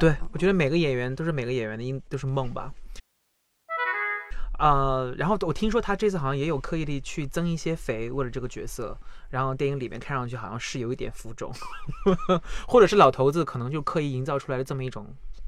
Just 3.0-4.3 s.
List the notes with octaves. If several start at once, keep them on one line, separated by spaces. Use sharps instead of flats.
E5
B4
F#4
G#4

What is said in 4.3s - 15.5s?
呃，然后我听说他这次好像也有刻意的去增一些肥，为了这个角色，然后电影里面看上去好像是有一点浮肿，或者是老头子可能就刻意营造出来的这么一种，